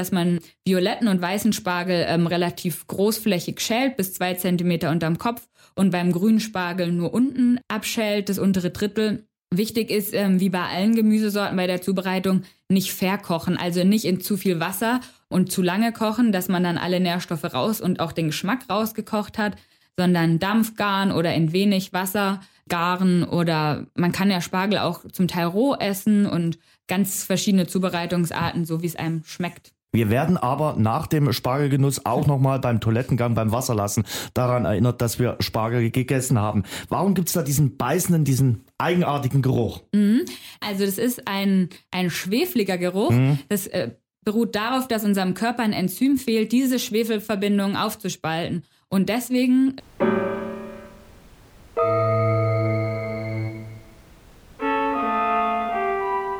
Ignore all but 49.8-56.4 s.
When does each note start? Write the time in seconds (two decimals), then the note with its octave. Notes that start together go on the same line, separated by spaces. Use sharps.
50.00 A2 F#3 G3
51.77 A2 A#4 E5 D#6 C7 C#7
54.60 C#4 A4
54.95 A3 F5 D#6
55.71 G4
56.01 B5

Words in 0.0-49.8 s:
dass man violetten und weißen Spargel ähm, relativ großflächig schält, bis zwei Zentimeter unterm Kopf und beim grünen Spargel nur unten abschält, das untere Drittel. Wichtig ist, ähm, wie bei allen Gemüsesorten bei der Zubereitung, nicht verkochen, also nicht in zu viel Wasser und zu lange kochen, dass man dann alle Nährstoffe raus und auch den Geschmack rausgekocht hat, sondern Dampfgaren oder in wenig Wasser garen oder man kann ja Spargel auch zum Teil roh essen und ganz verschiedene Zubereitungsarten, so wie es einem schmeckt. Wir werden aber nach dem Spargelgenuss auch nochmal beim Toilettengang beim Wasserlassen daran erinnert, dass wir Spargel gegessen haben. Warum gibt's da diesen beißenden, diesen eigenartigen Geruch? Mhm. Also das ist ein, ein schwefliger Geruch. Mhm. Das äh, beruht darauf, dass unserem Körper ein Enzym fehlt, diese Schwefelverbindung aufzuspalten. Und deswegen